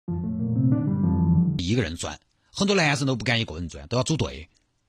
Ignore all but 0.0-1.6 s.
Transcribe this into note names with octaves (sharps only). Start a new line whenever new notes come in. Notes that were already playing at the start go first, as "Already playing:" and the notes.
F2 F3
A2 A3
A#2 A#3
C3 C4
D3 D4
G2 G3
F2 F3
E2 E3
D3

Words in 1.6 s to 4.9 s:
一个人钻，很多男生都不敢一个人钻，都要组队。